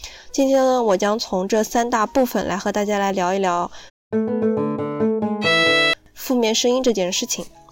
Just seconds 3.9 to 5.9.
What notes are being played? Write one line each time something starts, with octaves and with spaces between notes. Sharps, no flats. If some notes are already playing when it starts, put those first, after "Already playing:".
A3
B3
A3
D3
D3
A3
G#3
E3 E5
D3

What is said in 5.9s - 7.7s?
负面声音这件事情。